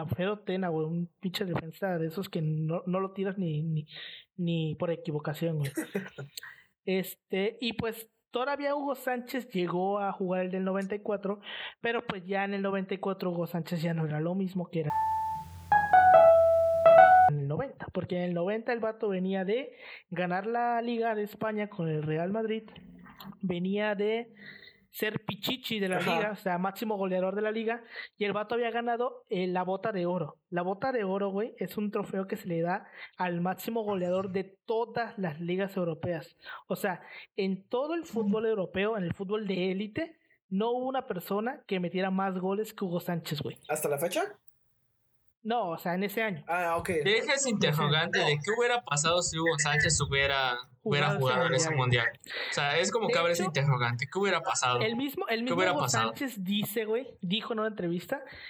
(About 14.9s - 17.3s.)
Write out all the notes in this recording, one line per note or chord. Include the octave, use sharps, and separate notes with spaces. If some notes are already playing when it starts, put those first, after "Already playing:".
Already playing: A5
G#5
F#5
E5
E5
F#5